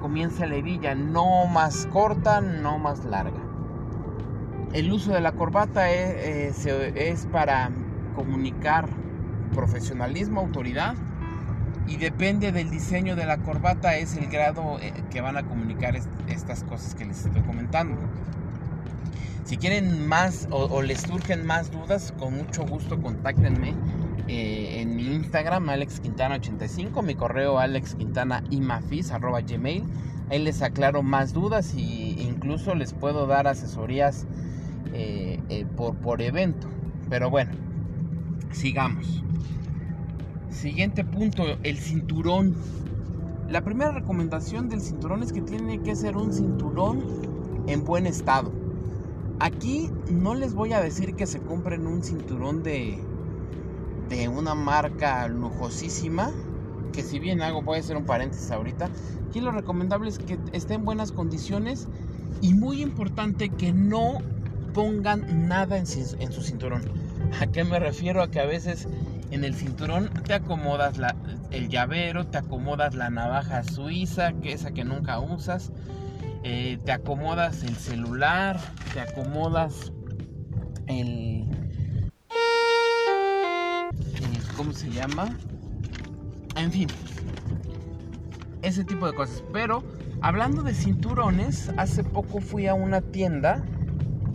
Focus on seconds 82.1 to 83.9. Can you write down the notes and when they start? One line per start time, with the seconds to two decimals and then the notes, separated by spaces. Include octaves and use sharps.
82.32 A#4
83.06 G4
83.43 F4